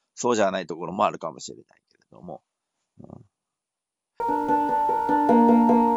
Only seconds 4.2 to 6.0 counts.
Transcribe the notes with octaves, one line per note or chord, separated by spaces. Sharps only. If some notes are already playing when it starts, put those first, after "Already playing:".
Already playing: A#4
D4
D4
D4
A#4
D4
A#3
A#3
A#3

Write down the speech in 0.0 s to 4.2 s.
そうじゃないところもあるかもしれないけれども。うん、